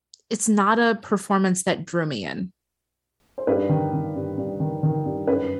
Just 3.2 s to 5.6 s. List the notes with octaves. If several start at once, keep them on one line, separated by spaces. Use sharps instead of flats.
C5
G2 B4
D#3
D#3
G2
G2
D#3
D#3
G2
F#2 B4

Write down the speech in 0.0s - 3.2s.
it's not a performance that drew me in